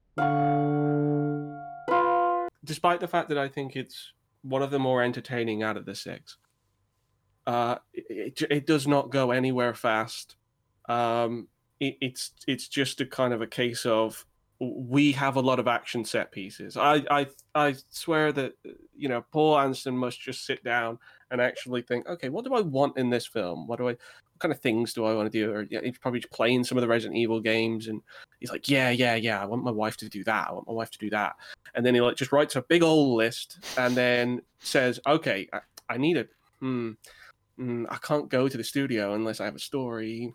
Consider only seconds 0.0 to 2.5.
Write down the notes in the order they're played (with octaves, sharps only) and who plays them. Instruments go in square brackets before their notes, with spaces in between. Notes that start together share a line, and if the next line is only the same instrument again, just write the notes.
[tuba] D3 [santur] F5 F#5 C#6
[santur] F4 B4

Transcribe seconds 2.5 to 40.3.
despite the fact that i think it's one of the more entertaining out of the six uh, it, it, it does not go anywhere fast um, it, it's it's just a kind of a case of we have a lot of action set pieces i i, I swear that you know paul anderson must just sit down and actually think okay what do i want in this film what do i what kind of things do I want to do? Or yeah, he's probably playing some of the Resident Evil games, and he's like, yeah, yeah, yeah. I want my wife to do that. I want my wife to do that. And then he like just writes a big old list and then says, okay, I, I need a. Hmm, hmm, I can't go to the studio unless I have a story.